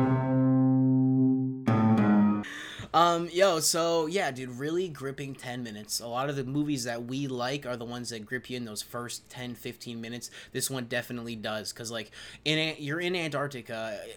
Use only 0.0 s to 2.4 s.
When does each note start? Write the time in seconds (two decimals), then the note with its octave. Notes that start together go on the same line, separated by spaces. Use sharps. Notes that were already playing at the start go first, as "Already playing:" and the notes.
Already playing: C3
1.68 A2
1.98 G#2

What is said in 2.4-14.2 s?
Um, yo, so yeah, dude, really gripping 10 minutes. A lot of the movies that we like are the ones that grip you in those first 10, 15 minutes. This one definitely does, because, like, in you're in Antarctica.